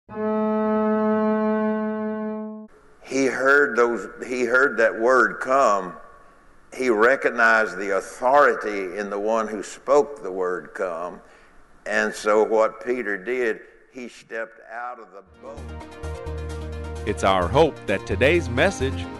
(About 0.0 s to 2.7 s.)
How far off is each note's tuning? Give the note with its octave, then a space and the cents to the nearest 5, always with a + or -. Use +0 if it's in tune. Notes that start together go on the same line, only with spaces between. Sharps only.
A3 -35